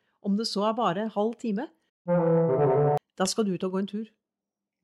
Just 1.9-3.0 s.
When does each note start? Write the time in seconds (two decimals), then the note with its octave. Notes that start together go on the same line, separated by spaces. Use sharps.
2.08 F3
2.18 E3
2.48 C3
2.57 D3
2.66 C3
2.77 D3